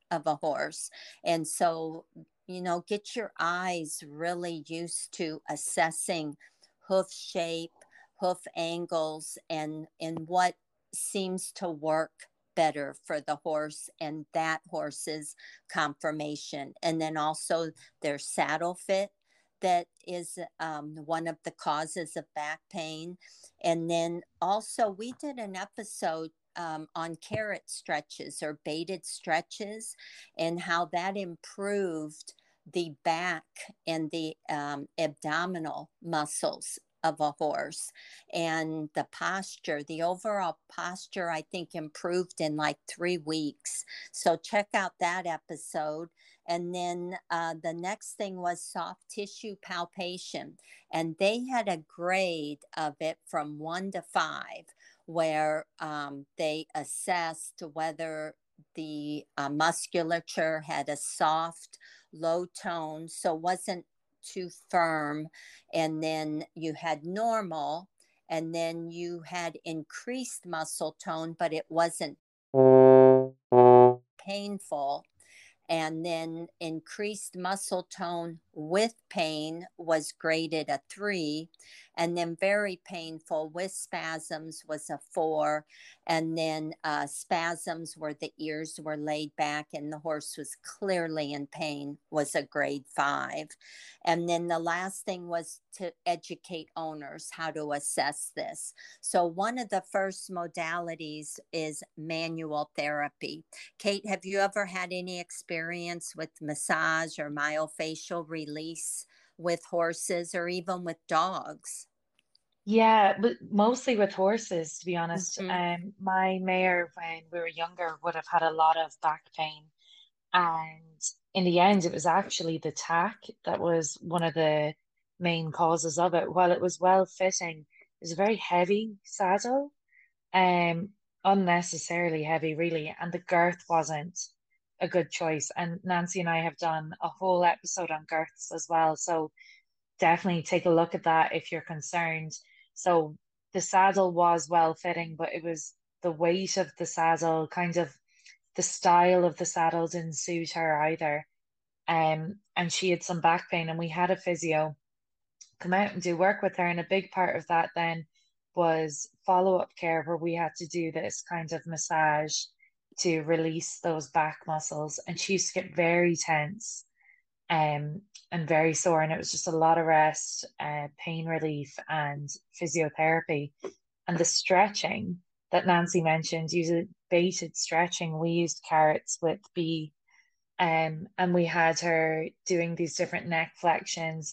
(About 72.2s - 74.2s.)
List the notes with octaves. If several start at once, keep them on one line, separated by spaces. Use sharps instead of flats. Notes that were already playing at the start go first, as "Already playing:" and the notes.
C3
B2